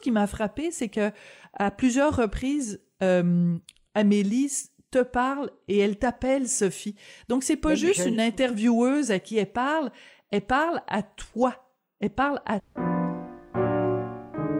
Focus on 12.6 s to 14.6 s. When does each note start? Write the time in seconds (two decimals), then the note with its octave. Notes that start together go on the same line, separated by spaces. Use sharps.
12.76 F3 B3 D4
13.54 A#2 F#3 D4 F#4
14.34 D3 G#3 D#4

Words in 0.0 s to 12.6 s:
qui m'a frappé, c'est que à plusieurs reprises, euh, Amélie te parle et elle t'appelle Sophie. Donc c'est pas juste une intervieweuse à qui elle parle, elle parle à toi. Elle parle à